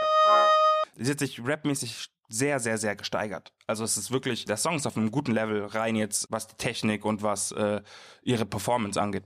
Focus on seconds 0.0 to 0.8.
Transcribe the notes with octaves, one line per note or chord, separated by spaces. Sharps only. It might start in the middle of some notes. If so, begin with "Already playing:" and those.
Already playing: D#5
G#3 C#4 F4